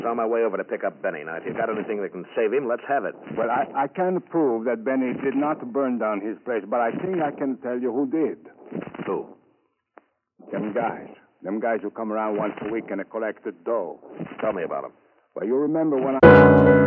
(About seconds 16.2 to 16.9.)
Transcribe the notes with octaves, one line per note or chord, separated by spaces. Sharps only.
F#2 D3 G#3 C#4 B4
B4